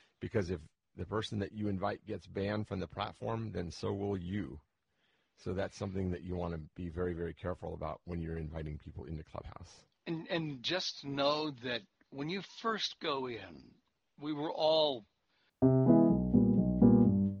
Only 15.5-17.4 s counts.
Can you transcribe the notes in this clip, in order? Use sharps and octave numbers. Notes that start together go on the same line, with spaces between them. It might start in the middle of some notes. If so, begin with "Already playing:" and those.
C3
E3 G#3 B3 E4
B1
A#2 G3 B3
B1
A#2 G3 B3
G2